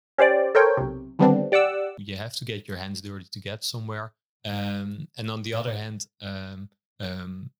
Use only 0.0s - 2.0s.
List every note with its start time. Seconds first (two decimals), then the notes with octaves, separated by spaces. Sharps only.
0.18 C#4 G4 C5 D5
0.55 A4 A#4 C5 C#5 G5
0.77 B1 C3
1.19 D3 D#3 G3 B3 C4 D4
1.52 G4 D5 F#5 D6 E6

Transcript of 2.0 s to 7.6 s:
you have to get your hands dirty to get somewhere. Um, and on the other hand, um, um,